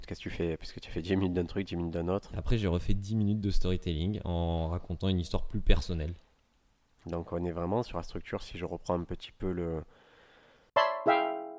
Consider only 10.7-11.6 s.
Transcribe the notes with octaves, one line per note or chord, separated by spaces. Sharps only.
C#5 D5 E5 A5 B5 C6
E4 G#4 E5 F5 G5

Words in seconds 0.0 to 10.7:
Qu'est-ce que tu fais? Parce que tu fais 10 minutes d'un truc, 10 minutes d'un autre. Après, j'ai refait 10 minutes de storytelling en racontant une histoire plus personnelle. Donc on est vraiment sur la structure, si je reprends un petit peu le,